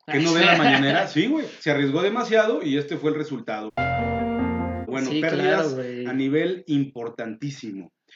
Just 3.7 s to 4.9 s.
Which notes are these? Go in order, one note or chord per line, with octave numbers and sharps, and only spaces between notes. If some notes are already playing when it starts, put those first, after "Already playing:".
F1 F5
A#3
A#3
F2
F3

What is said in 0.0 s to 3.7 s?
¿Que no ve la mañanera? Sí, güey. Se arriesgó demasiado y este fue el resultado.